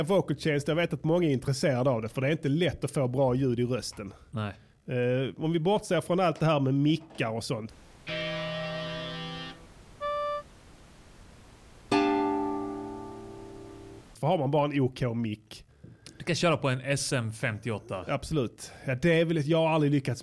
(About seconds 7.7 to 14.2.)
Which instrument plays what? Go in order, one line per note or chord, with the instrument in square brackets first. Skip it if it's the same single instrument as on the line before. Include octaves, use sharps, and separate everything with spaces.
[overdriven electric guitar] E3 [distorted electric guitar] C4 G4 [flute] D#5
[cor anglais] D5
[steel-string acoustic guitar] A2 D4 G4 F5 G#5 A5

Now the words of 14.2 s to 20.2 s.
för har man bara en OK-mick, Du kan köra på en SM58. absolut. Ja, det är väl ett, jag har aldrig lyckats